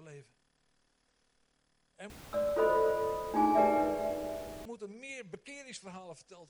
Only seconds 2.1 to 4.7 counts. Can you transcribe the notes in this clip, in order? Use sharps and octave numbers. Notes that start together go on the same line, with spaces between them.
D5 E6
F4 A4 C5 D#5 B5
D4 D#4 F4 G#4 G#5
G4 A#4 B4 D5 E5